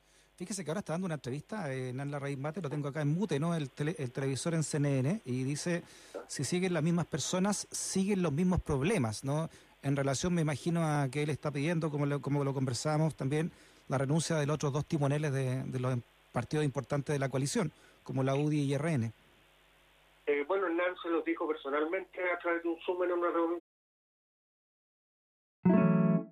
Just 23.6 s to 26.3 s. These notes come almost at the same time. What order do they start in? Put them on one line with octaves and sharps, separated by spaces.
F#3 E4 A3 C#4 E3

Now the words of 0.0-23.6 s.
Fíjese que ahora está dando una entrevista en la Raíz Mate, lo tengo acá en mute, ¿no? El, el televisor en CNN, y dice, si siguen las mismas personas, siguen los mismos problemas, ¿no? En relación, me imagino, a que él está pidiendo, como lo, como lo conversábamos también, la renuncia de los otros dos timoneles de, de los partidos importantes de la coalición, como la UDI y RN. Eh, bueno, Hernán se los dijo personalmente a través de un Zoom en una reunión